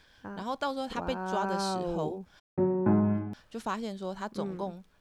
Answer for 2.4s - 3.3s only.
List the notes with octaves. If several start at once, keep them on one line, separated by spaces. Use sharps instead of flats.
F#3
G#2